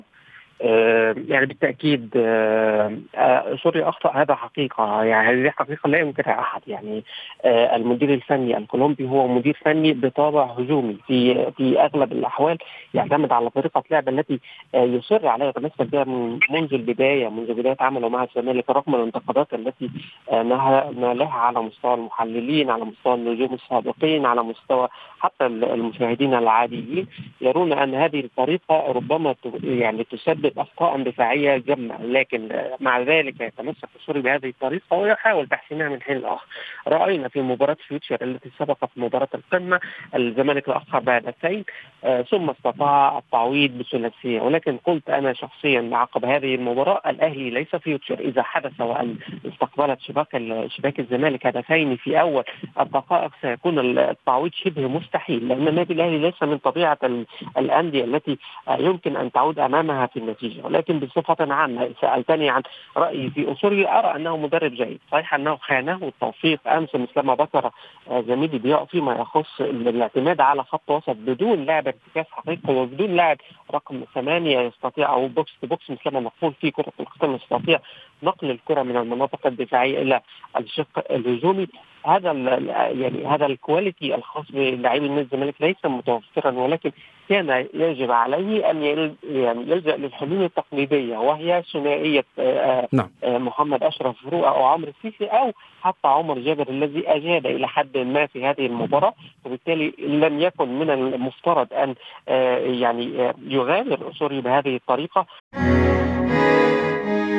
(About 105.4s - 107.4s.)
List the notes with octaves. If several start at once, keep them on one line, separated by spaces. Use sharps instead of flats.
E2 B2 F#3 C#4
D#3 A#3 C#4 G#4 B4
G#3 D#4 G#4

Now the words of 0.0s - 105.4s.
آه، يعني بالتأكيد آه، آه، سوريا أخطأ هذا حقيقة. يعني هذه حقيقة لا ينكرها أحد. يعني المدير الفني الكولومبي هو مدير فني بطابع هجومي. في في أغلب الأحوال يعتمد على طريقة لعب التي يصر عليها. يتمسك بها منذ البداية منذ بداية عمله مع الزمالك رغم الانتقادات التي نالها على مستوى المحللين على مستوى النجوم السابقين على مستوى حتى المشاهدين العاديين يرون أن هذه الطريقة ربما يعني تسبب يسبب أخطاء دفاعية جمة لكن مع ذلك يتمسك السوري بهذه الطريقة ويحاول تحسينها من حين لآخر. رأينا في مباراة فيوتشر التي سبقت مباراة القمة الزمالك تاخر بهدفين آه ثم استطاع التعويض بثلاثيه ولكن قلت أنا شخصيا عقب هذه المباراة الأهلي ليس فيوتشر. إذا حدث وأن استقبلت شباك شباك الزمالك هدفين في أول الدقائق سيكون التعويض شبه مستحيل لأن النادي الأهلي ليس من طبيعة الأندية التي يمكن أن تعود أمامها في النتيجه ولكن بصفة عامة سألتني عن رأيي في اسوري أرى أنه مدرب جيد. صحيح أنه خانه التوفيق أمس مثلما ذكر آه، زميلي ضياء فيما يخص الاعتماد على خط وسط بدون لاعب ارتكاز حقيقي وبدون لاعب رقم ثمانية يستطيع أو box to box مثلما نقول في كرة القدم يستطيع نقل الكرة من المناطق الدفاعية إلى الشق الهجومي هذا يعني هذا ال quality الخاص بلاعبي النادي الزمالك ليس متوفرا ولكن كان يجب عليه أن يعني يلجأ للحلول التقليدية وهي ثنائية آه، آه، نعم. آه، محمد أشرف فروق أو عمرو السيسي أو حتى عمر جابر الذي أجاد إلى حد ما في هذه المباراة وبالتالي لم يكن من المفترض أن يعني يغامر أسوري بهذه الطريقة